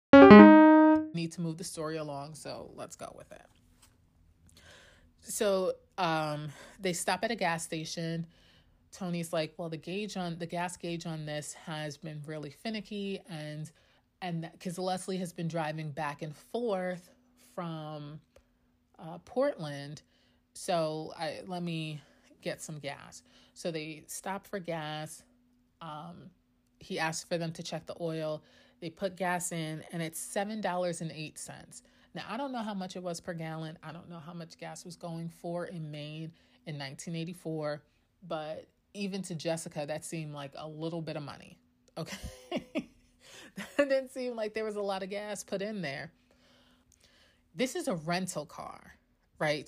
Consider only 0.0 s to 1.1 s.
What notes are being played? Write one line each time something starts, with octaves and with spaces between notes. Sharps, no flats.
C#4
G4
G#3
D#4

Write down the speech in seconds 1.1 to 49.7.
need to move the story along, so let's go with it. So um, they stop at a gas station. Tony's like, "Well, the gauge on the gas gauge on this has been really finicky, and and because Leslie has been driving back and forth from uh, Portland, so I let me get some gas." So they stop for gas. Um, he asked for them to check the oil. They put gas in, and it's seven dollars and eight cents. Now, I don't know how much it was per gallon. I don't know how much gas was going for in Maine in 1984, but even to Jessica, that seemed like a little bit of money. Okay. that didn't seem like there was a lot of gas put in there. This is a rental car, right?